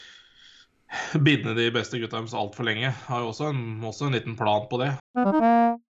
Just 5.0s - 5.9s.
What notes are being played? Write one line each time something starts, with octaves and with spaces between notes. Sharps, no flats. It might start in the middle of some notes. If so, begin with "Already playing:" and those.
B3
G3
D#4
A#3